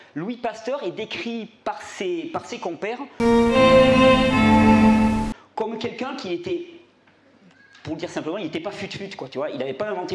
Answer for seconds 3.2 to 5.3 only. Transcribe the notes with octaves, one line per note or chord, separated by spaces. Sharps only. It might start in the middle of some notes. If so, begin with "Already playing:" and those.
Already playing: A#3 A#4
A2 E3 A#3 C4 C5
C4 C5
G2 D3 G3 A3 C4 A4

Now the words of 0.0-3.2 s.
Louis Pasteur est décrit par ses, par ses compères